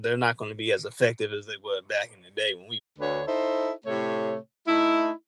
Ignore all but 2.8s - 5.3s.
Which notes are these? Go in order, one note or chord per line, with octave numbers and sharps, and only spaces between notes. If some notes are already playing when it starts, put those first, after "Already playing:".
D2 D3 A3 B4 C#5
D#4 E4 A4 C5
A2 C3 A3 C#5
A3 D#4 E4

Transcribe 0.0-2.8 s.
they're not going to be as effective as they were back in the day when we